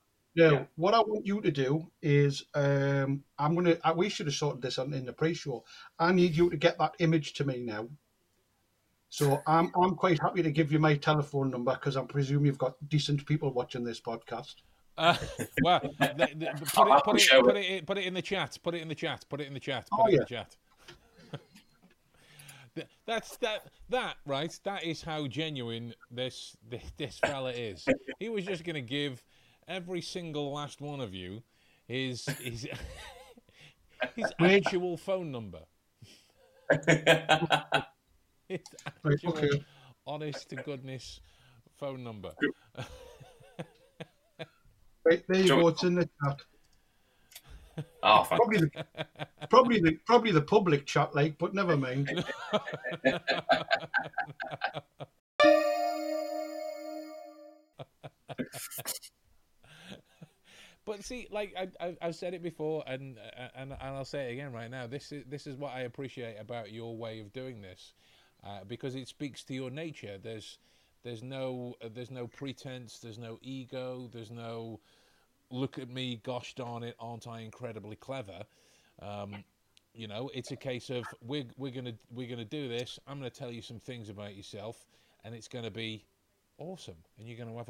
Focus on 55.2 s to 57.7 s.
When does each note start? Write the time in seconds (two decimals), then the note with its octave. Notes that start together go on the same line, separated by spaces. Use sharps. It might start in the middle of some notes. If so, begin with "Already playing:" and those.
55.40 D#4 D5 D#5 F5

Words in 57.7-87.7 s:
But see, like I, I've said it before, and, and and I'll say it again right now. This is this is what I appreciate about your way of doing this, uh, because it speaks to your nature. There's there's no there's no pretense. There's no ego. There's no look at me, gosh darn it, aren't I incredibly clever? Um, you know, it's a case of we're we're gonna we're gonna do this. I'm gonna tell you some things about yourself, and it's gonna be awesome, and you're gonna have